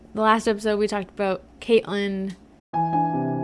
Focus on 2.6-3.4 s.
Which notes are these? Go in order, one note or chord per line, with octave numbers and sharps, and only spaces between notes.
E3 G#5
D4 G#5
C3